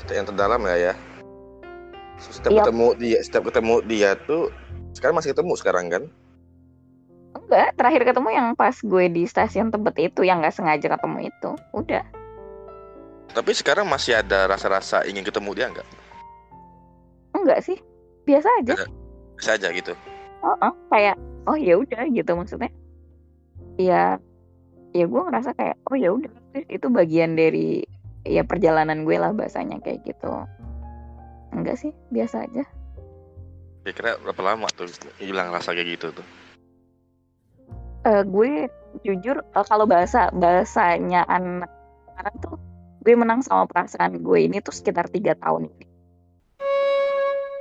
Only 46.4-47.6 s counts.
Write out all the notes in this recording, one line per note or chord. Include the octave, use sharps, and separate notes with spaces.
C#5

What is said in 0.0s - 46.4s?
yang terdalam ya ya. Setiap Iya. ketemu dia, setiap ketemu dia tuh sekarang masih ketemu sekarang kan? Enggak, terakhir ketemu yang pas gue di stasiun Tebet itu yang nggak sengaja ketemu itu. Udah. Tapi sekarang masih ada rasa-rasa ingin ketemu dia enggak? Enggak sih. Biasa aja. Bisa aja gitu. Heeh, kayak oh ya udah gitu maksudnya. Ya ya gue ngerasa kayak oh ya udah itu bagian dari ya perjalanan gue lah bahasanya kayak gitu. Enggak sih, biasa aja. Kira-kira berapa lama tuh hilang rasa kayak gitu tuh? Eh, gue jujur eh, kalau bahasa bahasanya anak sekarang tuh gue menang sama perasaan gue ini tuh sekitar tiga tahun ini.